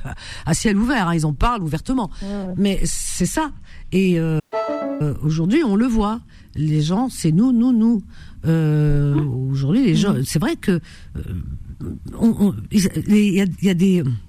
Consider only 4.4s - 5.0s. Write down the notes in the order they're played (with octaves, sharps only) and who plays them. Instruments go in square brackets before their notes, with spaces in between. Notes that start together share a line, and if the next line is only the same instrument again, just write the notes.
[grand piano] A4 A5 [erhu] E5
[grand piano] D4 D5
C#4 C#5